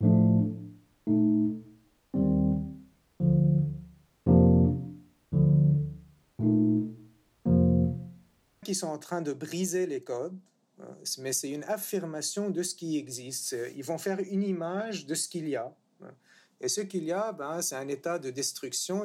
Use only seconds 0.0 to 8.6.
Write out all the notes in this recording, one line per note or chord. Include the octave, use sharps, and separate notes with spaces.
A2 F3 A3 D4
A#2 A3 D#4
D#2 D#3 G3 C4
D2 D3 F3
F2 C3 F3 A#3 D4
D2 D3 F3
A#2 A3 D#4
F2 C3 F3 A#3